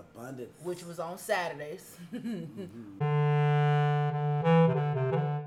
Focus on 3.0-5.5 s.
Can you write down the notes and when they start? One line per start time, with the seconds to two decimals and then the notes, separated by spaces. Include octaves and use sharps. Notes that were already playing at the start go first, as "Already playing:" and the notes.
Already playing: D3
4.11 D3
4.43 E3
4.68 C3
4.74 D3
4.95 C3
5.11 E3
5.15 D3